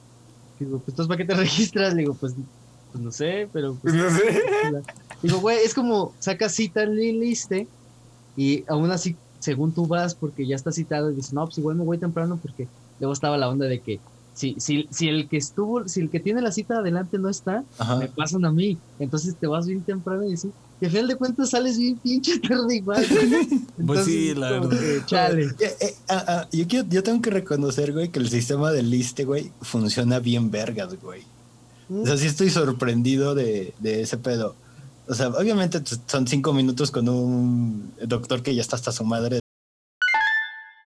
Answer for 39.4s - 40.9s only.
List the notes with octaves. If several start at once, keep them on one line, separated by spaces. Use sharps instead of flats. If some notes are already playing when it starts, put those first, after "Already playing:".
F#6
C7
A5
G#6
A6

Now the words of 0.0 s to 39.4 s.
Digo, pues entonces, ¿para qué te registras? Digo, pues, pues no sé, pero... Pues, no sé. Digo, güey, es como sacas cita en el liste y aún así, según tú vas, porque ya está citado, y dices, no, pues igual me voy temprano porque luego estaba la onda de que si, si, si el que estuvo, si el que tiene la cita adelante no está, me pasan a mí. Entonces te vas bien temprano y dices, que al final de cuentas sales bien pinche tarde igual. pues sí, la verdad. chale. Eh, eh, ah, ah, yo, yo tengo que reconocer, güey, que el sistema del liste, güey, funciona bien vergas, güey. O sea, sí estoy sorprendido de, de ese pedo. O sea, obviamente son cinco minutos con un doctor que ya está hasta su madre